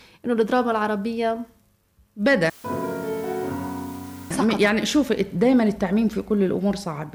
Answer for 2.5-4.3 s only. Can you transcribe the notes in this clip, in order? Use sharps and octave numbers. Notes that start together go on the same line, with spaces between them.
F2 C#3 F#3 A3 B4
A#4
A4
F#4
F#2 C#3 F#3 B3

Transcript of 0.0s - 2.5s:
إنه الدراما العربية بدا.